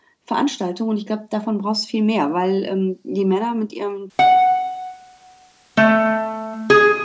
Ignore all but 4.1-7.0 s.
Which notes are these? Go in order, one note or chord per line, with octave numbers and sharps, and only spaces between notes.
F#5
A3
G#4